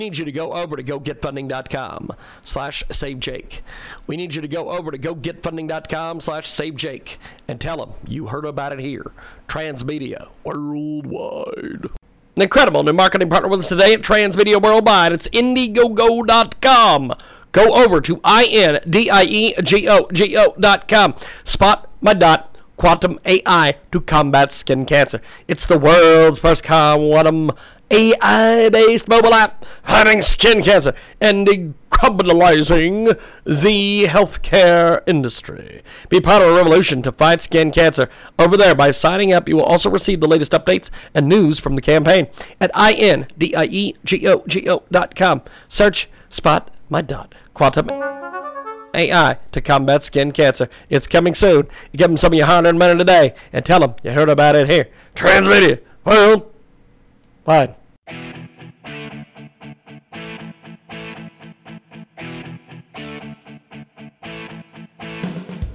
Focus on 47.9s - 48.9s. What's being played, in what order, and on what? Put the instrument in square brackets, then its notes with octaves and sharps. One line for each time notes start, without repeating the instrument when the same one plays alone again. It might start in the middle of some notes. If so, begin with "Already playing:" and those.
Already playing: [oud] C#4
[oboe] D4
F4
F#4
D5
C#5
A4